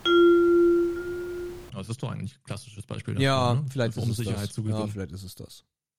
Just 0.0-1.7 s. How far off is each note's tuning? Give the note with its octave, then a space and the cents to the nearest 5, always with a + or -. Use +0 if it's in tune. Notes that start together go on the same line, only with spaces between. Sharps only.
F4 -20
F4 +20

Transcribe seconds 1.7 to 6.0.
Das ist doch eigentlich ein klassisches Beispiel. dafür, Ja, ne? vielleicht um ist es Sicherheit das. zu Ja, vielleicht ist es das.